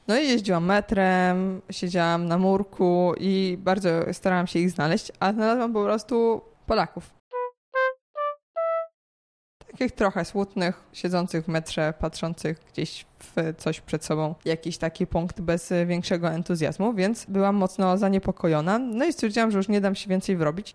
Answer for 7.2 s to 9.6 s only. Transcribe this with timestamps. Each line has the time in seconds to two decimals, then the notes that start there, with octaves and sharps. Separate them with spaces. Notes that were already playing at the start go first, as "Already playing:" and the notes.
7.33 B4
7.74 C5
8.16 D5
8.57 E5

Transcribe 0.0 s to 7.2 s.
No i jeździłam metrem, siedziałam na murku i bardzo starałam się ich znaleźć, a znalazłam po prostu Polaków.